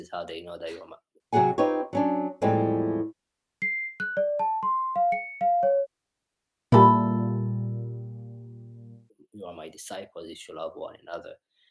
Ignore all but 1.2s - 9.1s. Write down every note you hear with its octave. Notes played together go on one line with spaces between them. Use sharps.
C3 F#3 F#4 G#4 F#5 G#5
C4 D#4 F4 G4 B4 C#5
F#3 C#4 D4
E2 A2 F3 G3 G#3 C4
C7
F#6
D5
A5
C6
F5
C#7
F5
C#5
A#2 G3 E4 A4